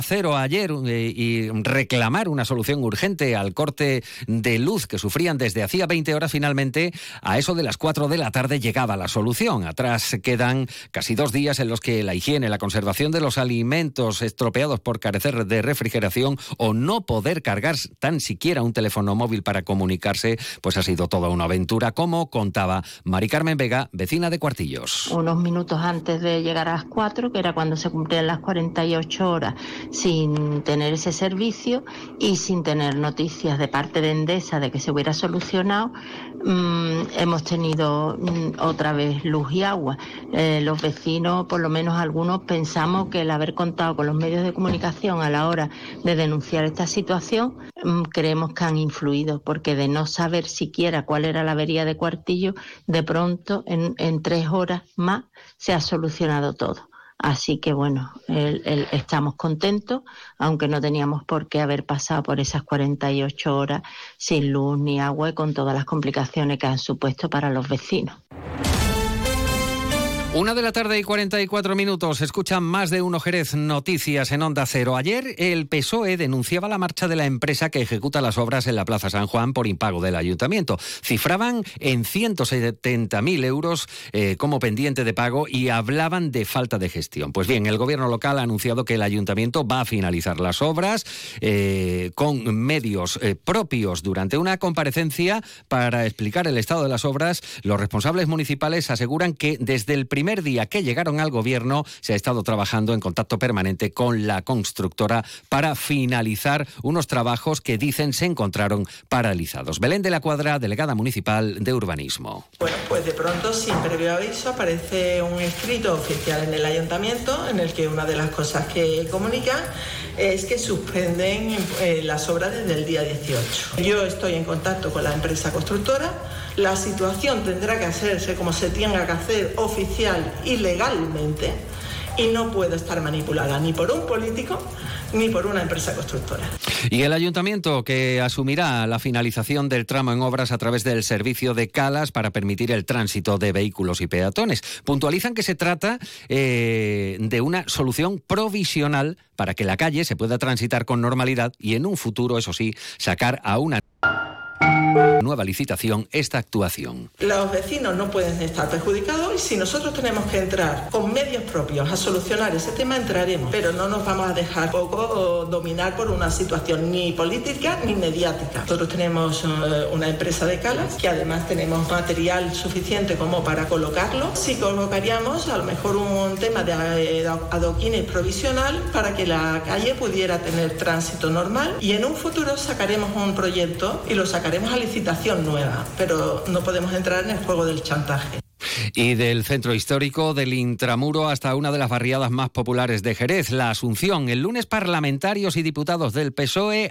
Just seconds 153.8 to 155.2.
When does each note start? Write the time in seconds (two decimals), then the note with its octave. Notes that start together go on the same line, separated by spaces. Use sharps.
154.03 F6
154.61 D#3 G5 F6 C#7
154.95 A4 F#5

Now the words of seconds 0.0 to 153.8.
Cero ayer eh, y reclamar una solución urgente al corte de luz que sufrían desde hacía 20 horas, finalmente a eso de las 4 de la tarde llegaba la solución. Atrás quedan casi dos días en los que la higiene, la conservación de los alimentos estropeados por carecer de refrigeración o no poder cargar tan siquiera un teléfono móvil para comunicarse, pues ha sido toda una aventura, como contaba Mari Carmen Vega, vecina de Cuartillos. Unos minutos antes de llegar a las 4, que era cuando se cumplían las 48 horas, sin tener ese servicio y sin tener noticias de parte de Endesa de que se hubiera solucionado, mm, hemos tenido mm, otra vez luz y agua. Eh, los vecinos, por lo menos algunos, pensamos que el haber contado con los medios de comunicación a la hora de denunciar esta situación, mm, creemos que han influido, porque de no saber siquiera cuál era la avería de Cuartillo, de pronto en, tres horas más se ha solucionado todo. Así que bueno, estamos contentos, aunque no teníamos por qué haber pasado por esas 48 horas sin luz ni agua y con todas las complicaciones que han supuesto para los vecinos. Una de la tarde y 44 minutos. Escuchan más de uno Jerez Noticias en Onda Cero. Ayer el PSOE denunciaba la marcha de la empresa que ejecuta las obras en la Plaza San Juan por impago del ayuntamiento. Cifraban en 170.000 euros eh, como pendiente de pago y hablaban de falta de gestión. Pues bien, el gobierno local ha anunciado que el ayuntamiento va a finalizar las obras eh, con medios eh, propios durante una comparecencia para explicar el estado de las obras. Los responsables municipales aseguran que desde el primer primer día que llegaron al gobierno se ha estado trabajando en contacto permanente con la constructora para finalizar unos trabajos que dicen se encontraron paralizados. Belén de la Cuadra, delegada municipal de urbanismo. Bueno, pues de pronto, sin previo aviso, aparece un escrito oficial en el ayuntamiento en el que una de las cosas que comunican es que suspenden eh, las obras desde el día 18. Yo estoy en contacto con la empresa constructora. La situación tendrá que hacerse como se tenga que hacer oficial y legalmente y no puede estar manipulada ni por un político ni por una empresa constructora. Y el ayuntamiento que asumirá la finalización del tramo en obras a través del servicio de calas para permitir el tránsito de vehículos y peatones. Puntualizan que se trata eh, de una solución provisional para que la calle se pueda transitar con normalidad y en un futuro, eso sí, sacar a una